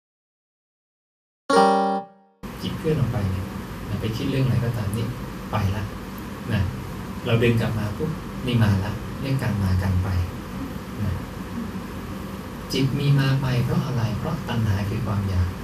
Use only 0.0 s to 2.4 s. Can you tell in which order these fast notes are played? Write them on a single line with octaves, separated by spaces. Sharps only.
C#4 A#4 G3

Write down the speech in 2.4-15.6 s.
จิตเคลื่อนออกไปเนี่ยนะไปคิดเรื่องอะไรก็ตามนี่ไปละนะเราเดินกลับมาปุ๊บนี่มาละเรียกการมาการไปนะจิตมีมาไปเพราะอะไร เพราะตัณหาคือความอยาก